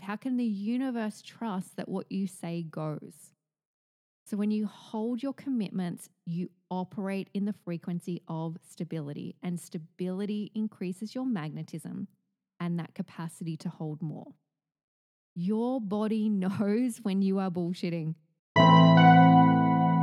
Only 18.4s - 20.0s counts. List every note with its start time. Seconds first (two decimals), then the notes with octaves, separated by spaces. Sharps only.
18.56 A2 E3 A3 C4 B5
18.77 B5
18.97 F#5